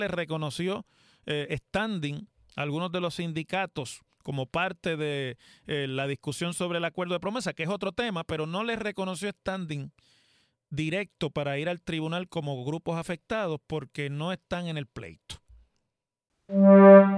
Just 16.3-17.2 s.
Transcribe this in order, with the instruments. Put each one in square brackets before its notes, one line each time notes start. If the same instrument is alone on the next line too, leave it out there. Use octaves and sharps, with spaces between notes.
[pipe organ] G3